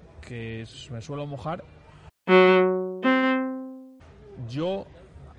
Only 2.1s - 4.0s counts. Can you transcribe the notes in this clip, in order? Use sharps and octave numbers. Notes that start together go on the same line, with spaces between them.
F#3
C4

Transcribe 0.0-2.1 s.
que me suelo mojar,